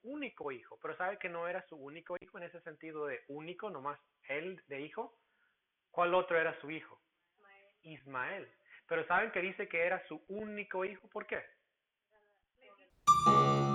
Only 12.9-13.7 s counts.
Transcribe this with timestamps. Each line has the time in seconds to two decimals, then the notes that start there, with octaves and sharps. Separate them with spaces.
13.07 D6
13.26 C#2